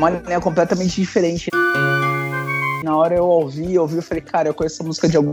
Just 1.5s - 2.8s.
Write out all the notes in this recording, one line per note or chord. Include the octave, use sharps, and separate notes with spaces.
F4 D6 F#6
C#3
G#5 C7
C5
C#6 C#7
C6